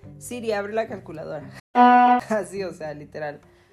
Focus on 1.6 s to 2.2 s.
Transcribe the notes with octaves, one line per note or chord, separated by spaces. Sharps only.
B3